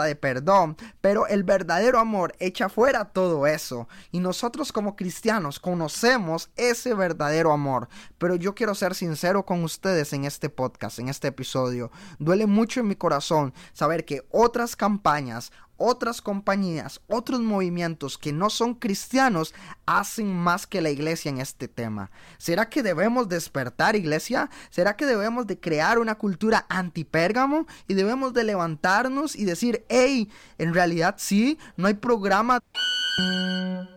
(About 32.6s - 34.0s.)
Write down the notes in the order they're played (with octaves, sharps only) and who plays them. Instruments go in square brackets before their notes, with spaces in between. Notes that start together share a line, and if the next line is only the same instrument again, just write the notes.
[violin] F#6 G6
[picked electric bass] F#3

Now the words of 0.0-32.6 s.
de perdón, pero el verdadero amor echa fuera todo eso. Y nosotros como cristianos conocemos ese verdadero amor. Pero yo quiero ser sincero con ustedes en este podcast, en este episodio. Duele mucho en mi corazón saber que otras campañas, otras compañías, otros movimientos que no son cristianos hacen más que la iglesia en este tema. ¿Será que debemos despertar iglesia? ¿Será que debemos de crear una cultura antipérgamo y debemos de levantarnos y decir, hey, en realidad sí, no hay programa